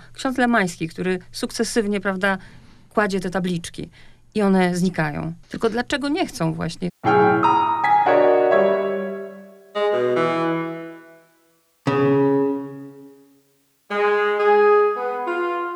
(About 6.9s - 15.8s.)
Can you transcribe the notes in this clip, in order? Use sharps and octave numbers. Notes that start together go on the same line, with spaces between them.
B1 A2 G#4 G5 F6
A#5 D#6
G#5 B6
D4 F#4 A#4 C#5 D#5
G3 C#5 E5
G#3
B2
E3
C#3
G#3
G#4
B3
F4